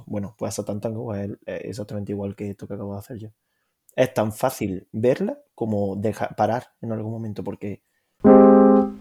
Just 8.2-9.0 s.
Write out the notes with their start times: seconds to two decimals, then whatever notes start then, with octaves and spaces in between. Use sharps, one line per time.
8.24 G#3 C4 G4